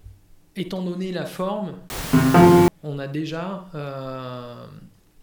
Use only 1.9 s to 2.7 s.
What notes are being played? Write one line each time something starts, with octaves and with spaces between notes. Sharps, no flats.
C3
F3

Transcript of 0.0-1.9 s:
Étant donné la forme,